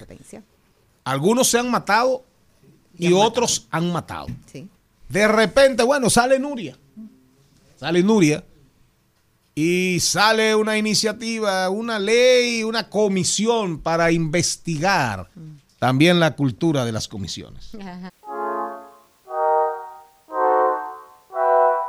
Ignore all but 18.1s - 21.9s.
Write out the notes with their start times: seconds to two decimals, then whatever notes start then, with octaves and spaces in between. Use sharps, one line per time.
18.26 A3 C#4 F4 G#4
19.28 F#4 A#4 D#5 G5
20.31 D#4 F#4 A4 C5
21.33 F#4 B4 E5 G5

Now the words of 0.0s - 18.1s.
impotencia. Algunos se han matado y, Y han otros han matado. Sí. De repente, bueno, sale Nuria. Sale Nuria. Y sale una iniciativa, una ley, una comisión para investigar también la cultura de las comisiones.